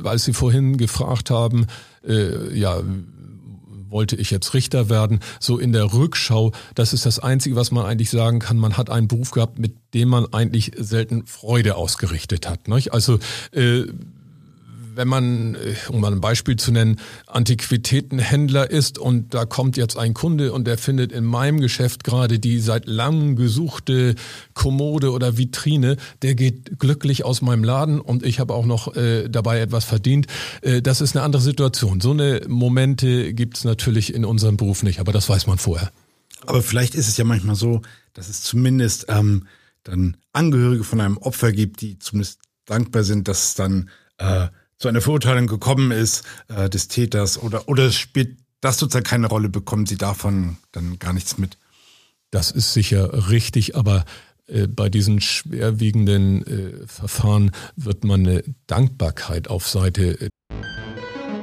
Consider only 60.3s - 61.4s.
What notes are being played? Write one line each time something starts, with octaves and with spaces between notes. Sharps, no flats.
G#1
G6
A2
B4
C#4
G#3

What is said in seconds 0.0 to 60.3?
weil Sie vorhin gefragt haben, äh, ja, wollte ich jetzt Richter werden, so in der Rückschau, das ist das Einzige, was man eigentlich sagen kann, man hat einen Beruf gehabt, mit dem man eigentlich selten Freude ausgerichtet hat. Nicht? Also äh, wenn man, äh, um mal ein Beispiel zu nennen, Antiquitätenhändler ist und da kommt jetzt ein Kunde und der findet in meinem Geschäft gerade die seit langem gesuchte Kommode oder Vitrine, der geht glücklich aus meinem Laden und ich habe auch noch äh, dabei etwas verdient. Äh, das ist eine andere Situation. So eine Momente gibt es natürlich in unserem Beruf nicht, aber das weiß man vorher. Aber vielleicht ist es ja manchmal so, dass es zumindest ähm, dann Angehörige von einem Opfer gibt, die zumindest dankbar sind, dass es dann äh, zu einer Verurteilung gekommen ist äh, des Täters oder oder spielt das sozusagen keine Rolle, bekommen Sie davon dann gar nichts mit? Das ist sicher richtig, aber äh, bei diesen schwerwiegenden äh, Verfahren wird man eine Dankbarkeit auf Seite